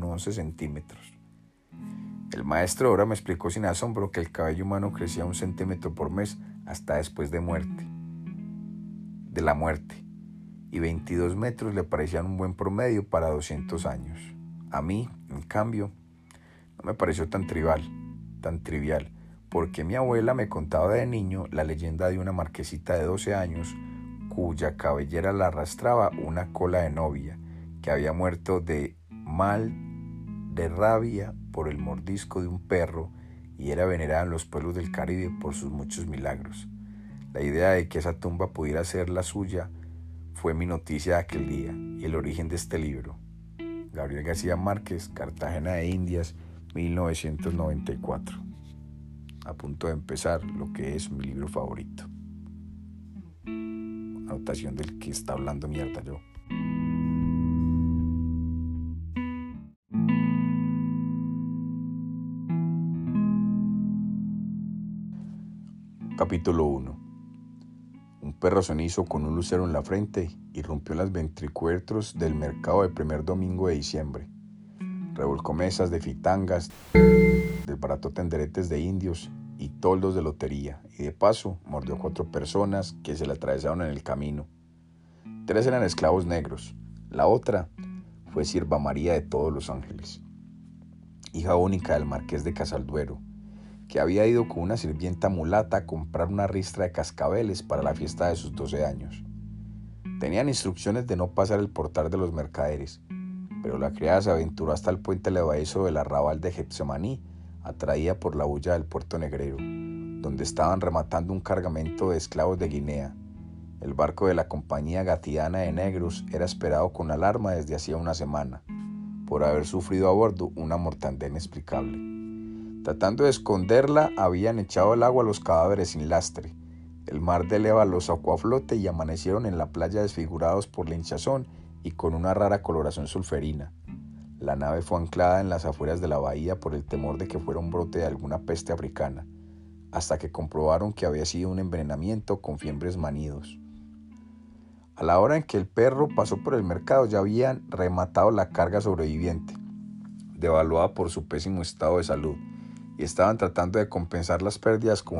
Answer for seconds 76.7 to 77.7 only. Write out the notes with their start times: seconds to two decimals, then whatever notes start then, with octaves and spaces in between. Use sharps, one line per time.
76.94 C2 E3 F#3 A4 C7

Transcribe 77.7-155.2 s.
de barato tenderetes de indios y toldos de lotería, y de paso mordió cuatro personas que se le atravesaron en el camino. Tres eran esclavos negros, la otra fue Sirva María de todos los ángeles, hija única del marqués de Casalduero, que había ido con una sirvienta mulata a comprar una ristra de cascabeles para la fiesta de sus doce años. Tenían instrucciones de no pasar el portal de los mercaderes, pero la criada se aventuró hasta el puente levadizo del arrabal de Getsemaní, atraída por la bulla del puerto negrero, donde estaban rematando un cargamento de esclavos de Guinea. El barco de la compañía gatiana de negros era esperado con alarma desde hacía una semana, por haber sufrido a bordo una mortandad inexplicable. Tratando de esconderla, habían echado al agua los cadáveres sin lastre. El mar de leva los sacó y amanecieron en la playa desfigurados por la hinchazón y con una rara coloración sulferina. La nave fue anclada en las afueras de la bahía por el temor de que fuera un brote de alguna peste africana, hasta que comprobaron que había sido un envenenamiento con fiembres manidos. A la hora en que el perro pasó por el mercado ya habían rematado la carga sobreviviente, devaluada por su pésimo estado de salud, y estaban tratando de compensar las pérdidas con